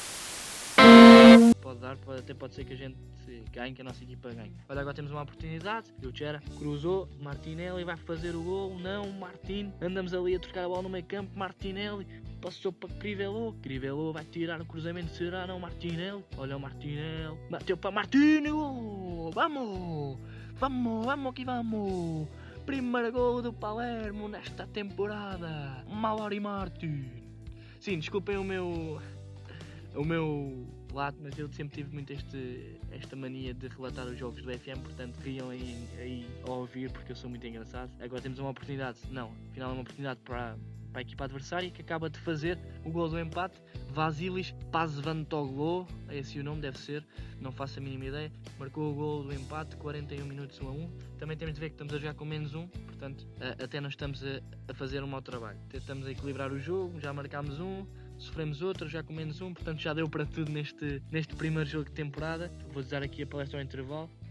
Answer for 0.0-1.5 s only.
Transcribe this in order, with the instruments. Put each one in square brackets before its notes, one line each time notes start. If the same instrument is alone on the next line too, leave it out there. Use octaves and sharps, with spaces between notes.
[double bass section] A#3 [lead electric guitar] C5 E5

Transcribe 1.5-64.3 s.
pode dar. Pode, até pode ser que a gente ganhe, que a nossa equipa ganhe. Olha, agora temos uma oportunidade. O Chera cruzou, Martinelli vai fazer o gol. Não, Martin. Andamos ali a trocar a bola no meio campo. Martinelli passou para Crivellou. Crivellou vai tirar o cruzamento. Será não, Martinelli? Olha o Martinelli. Bateu para Martinelli. Vamos! Vamos, vamos que vamos! Primeiro gol do Palermo nesta temporada. Malori Martin. Sim, desculpem o meu. O meu mas eu sempre tive muito este, esta mania de relatar os jogos do FM, portanto riam aí, aí ouvir porque eu sou muito engraçado. Agora temos uma oportunidade, não, afinal é uma oportunidade para, para a equipa adversária que acaba de fazer o gol do empate. Vasilis Pazvantoglu, é esse o nome, deve ser, não faço a mínima ideia. Marcou o gol do empate, 41 minutos 1 a 1. Também temos de ver que estamos a jogar com menos 1, portanto, até não estamos a, a fazer um mau trabalho. Estamos a equilibrar o jogo, já marcámos um, sofremos outro, já com menos um, portanto já deu para tudo neste, neste primeiro jogo de temporada. Vou dar aqui a palestra ao intervalo.